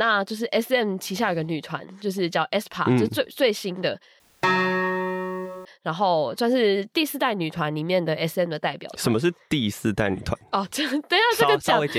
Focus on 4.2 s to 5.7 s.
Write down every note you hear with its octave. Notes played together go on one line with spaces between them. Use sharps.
F#3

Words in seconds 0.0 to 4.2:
那就是 SM 旗下有个女团，就是叫 aespa，就是最最新的。